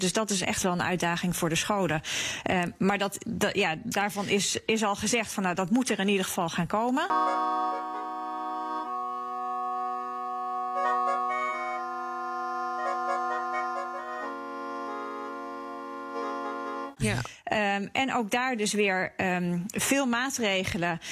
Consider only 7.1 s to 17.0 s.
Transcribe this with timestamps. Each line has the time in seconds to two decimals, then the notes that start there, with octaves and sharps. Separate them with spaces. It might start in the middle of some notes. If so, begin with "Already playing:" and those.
Already playing: B3 D#4 F#4
7.26 C#5 F5
7.71 A#4 C#5
7.93 G#4 B4
8.83 B3 F#4
10.75 C#5
10.84 B4 D#5
11.06 C#5 F5
11.29 D#5 F#5
11.52 B3 F4
12.78 D#5
12.85 C#5 F5
13.08 C#5 F5
13.30 B4 D#5
13.53 D#5 F#5
13.75 C#5 F5
13.94 C#5
13.98 B4 D#5
14.19 A#3 C#4 F4
14.87 G#4
16.15 A#4
16.22 G#4
16.44 G#4
16.65 G#4